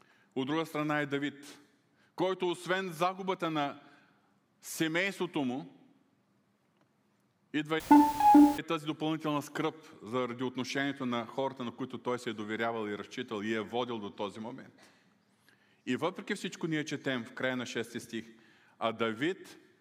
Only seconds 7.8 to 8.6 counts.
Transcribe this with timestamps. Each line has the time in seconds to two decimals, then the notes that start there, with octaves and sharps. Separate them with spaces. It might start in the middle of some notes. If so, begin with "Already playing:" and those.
7.91 D4 A5
8.20 G#5
8.34 D4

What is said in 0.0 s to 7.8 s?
От друга страна е Давид, който освен загубата на семейството му, идва